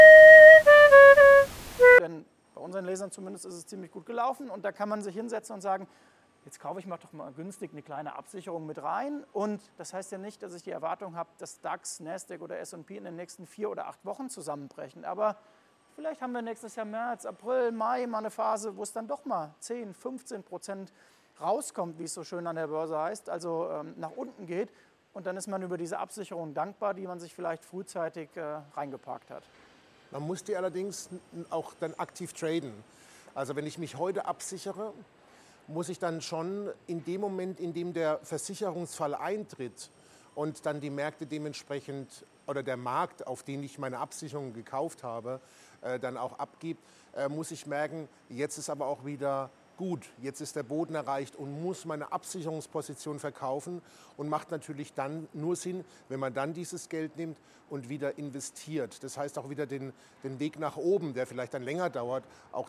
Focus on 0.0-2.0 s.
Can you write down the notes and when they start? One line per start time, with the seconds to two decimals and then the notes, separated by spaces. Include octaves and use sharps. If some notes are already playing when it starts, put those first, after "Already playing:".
Already playing: D#5
0.66 D5
0.90 C#5
1.16 D5
1.20 C#5
1.80 B4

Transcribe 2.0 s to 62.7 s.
denn bei unseren Lesern zumindest ist es ziemlich gut gelaufen und da kann man sich hinsetzen und sagen, jetzt kaufe ich mal doch mal günstig eine kleine Absicherung mit rein. Und das heißt ja nicht, dass ich die Erwartung habe, dass DAX, Nasdaq oder S&P in den nächsten vier oder acht Wochen zusammenbrechen. Aber vielleicht haben wir nächstes Jahr März, April, Mai mal eine Phase, wo es dann doch mal 10, 15 Prozent rauskommt, wie es so schön an der Börse heißt, also ähm, nach unten geht. und dann ist man über diese Absicherung dankbar, die man sich vielleicht frühzeitig äh, reingeparkt hat. Man muss die allerdings auch dann aktiv traden. Also wenn ich mich heute absichere, muss ich dann schon in dem Moment, in dem der Versicherungsfall eintritt und dann die Märkte dementsprechend oder der Markt, auf den ich meine Absicherung gekauft habe, äh, dann auch abgibt, äh, muss ich merken, jetzt ist aber auch wieder gut, jetzt ist der Boden erreicht und muss meine Absicherungsposition verkaufen und macht natürlich dann nur Sinn, wenn man dann dieses Geld nimmt und wieder investiert. Das heißt auch wieder den, den Weg nach oben, der vielleicht dann länger dauert, auch